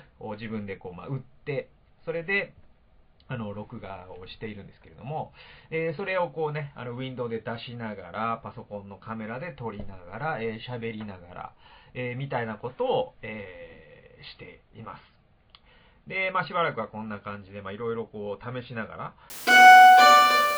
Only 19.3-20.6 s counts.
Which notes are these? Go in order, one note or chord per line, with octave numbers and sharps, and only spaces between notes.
F#5
D5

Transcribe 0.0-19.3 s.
を自分でこう、ま、売って、それで、あの、録画をしているんですけれども、えー、それをこうね、あの、ウィンドウで出しながら、パソコンのカメラで撮りながら、えー、喋りながら、えー、みたいなことを、え、しています。で、まあ、しばらくはこんな感じで、まあ、いろいろこう、試しながら、